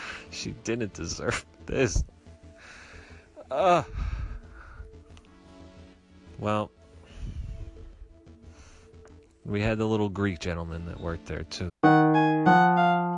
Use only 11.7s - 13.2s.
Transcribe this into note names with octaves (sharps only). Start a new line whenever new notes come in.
D#3 F#5
G#5
F3 F#5
F5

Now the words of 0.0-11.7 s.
She didn't deserve this. Well, we had the little Greek gentleman that worked there too.